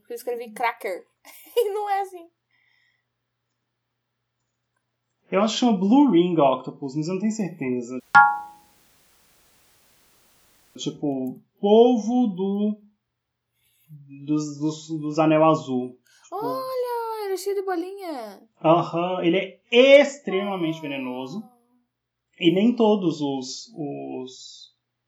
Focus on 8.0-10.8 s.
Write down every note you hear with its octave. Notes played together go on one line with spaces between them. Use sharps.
G#5 A#5 C#6 F6 G#6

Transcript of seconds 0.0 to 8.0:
Porque eu escrevi cracker. E não é assim. Eu acho que chama Blue Ring Octopus, mas eu não tenho certeza.